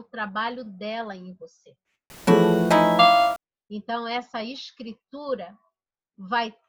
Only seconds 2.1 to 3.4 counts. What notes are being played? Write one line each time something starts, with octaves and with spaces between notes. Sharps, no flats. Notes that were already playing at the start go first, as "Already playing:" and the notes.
E3 F3 A3 E4 F#4 G#4 A4 C#5
C#4 D#4 E4 D#5 G#5
F5 D6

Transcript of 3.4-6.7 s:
Então, essa escritura vai